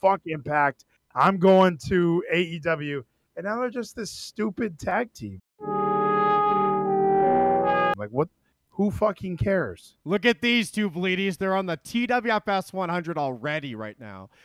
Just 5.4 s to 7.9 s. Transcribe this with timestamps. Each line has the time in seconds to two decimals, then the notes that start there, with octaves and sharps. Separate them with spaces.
5.61 D#2 D3 G3 G#4
6.42 D#2 D3 G3
6.82 G4
7.22 E2 B2 F#3
7.62 G#4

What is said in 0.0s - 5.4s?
Fuck Impact. I'm going to AEW. And now they're just this stupid tag team.